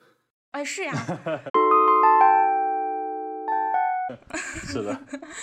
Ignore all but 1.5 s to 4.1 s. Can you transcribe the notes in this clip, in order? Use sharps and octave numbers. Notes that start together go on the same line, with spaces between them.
D#4 F#4 A4 C6
D#6
C6
A5
G5
A5
G5
F#5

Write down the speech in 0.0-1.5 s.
哎，是呀